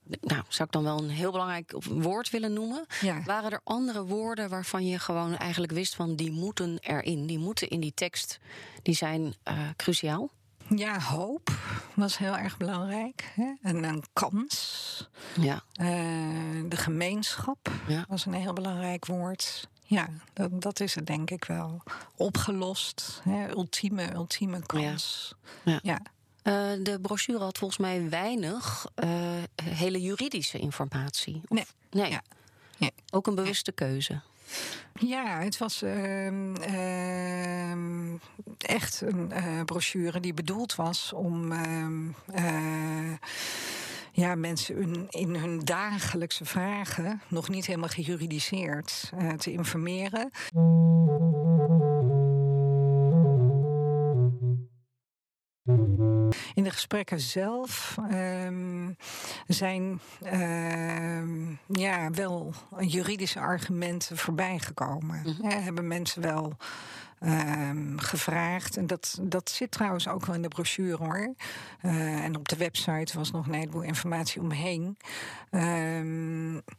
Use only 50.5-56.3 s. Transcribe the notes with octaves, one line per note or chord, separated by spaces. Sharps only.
E3
D3
E3
D3
E3
D3
E3
D3
B2
C#3
E3
C#3
B2
C#3
D3
B2
B2
B2
A2
G2
A2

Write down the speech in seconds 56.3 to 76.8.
In de gesprekken zelf uh, zijn uh, ja, wel juridische argumenten voorbijgekomen. Mm -hmm. hebben mensen wel. Um, gevraagd. En dat, dat zit trouwens ook wel in de brochure hoor. Uh, en op de website was nog een heleboel informatie omheen. Um,